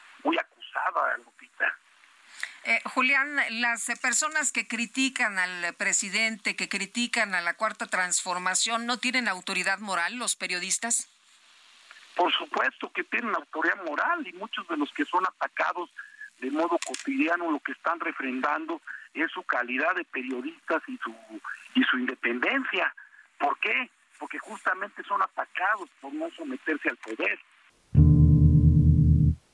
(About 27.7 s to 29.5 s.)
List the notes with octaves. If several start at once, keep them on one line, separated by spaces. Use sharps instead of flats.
E1 D#2 D3